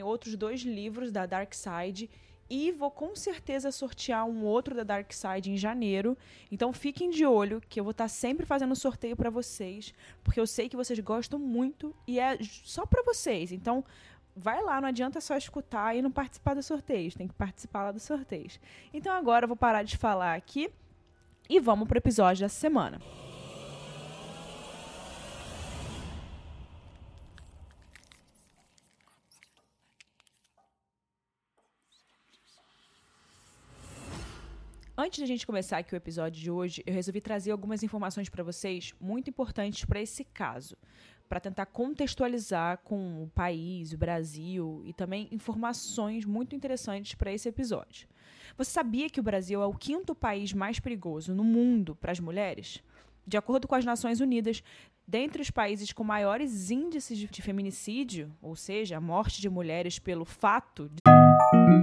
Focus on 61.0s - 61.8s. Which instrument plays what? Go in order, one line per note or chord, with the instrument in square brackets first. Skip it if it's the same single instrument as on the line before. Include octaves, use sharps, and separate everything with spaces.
[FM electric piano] A2 D#3 B3 [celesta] D#5 F#5 D#6
[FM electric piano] A5 D6
F3 A#3
F3 F#3 D#4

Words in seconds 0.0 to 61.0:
outros dois livros da Dark Side e vou com certeza sortear um outro da Dark Side em janeiro. Então fiquem de olho que eu vou estar sempre fazendo sorteio para vocês, porque eu sei que vocês gostam muito e é só para vocês. Então vai lá, não adianta só escutar e não participar dos sorteios, tem que participar lá dos sorteios. Então agora eu vou parar de falar aqui e vamos pro episódio dessa semana. Antes de a gente começar aqui o episódio de hoje, eu resolvi trazer algumas informações para vocês muito importantes para esse caso, para tentar contextualizar com o país, o Brasil e também informações muito interessantes para esse episódio. Você sabia que o Brasil é o quinto país mais perigoso no mundo para as mulheres? De acordo com as Nações Unidas, dentre os países com maiores índices de feminicídio, ou seja, a morte de mulheres pelo fato de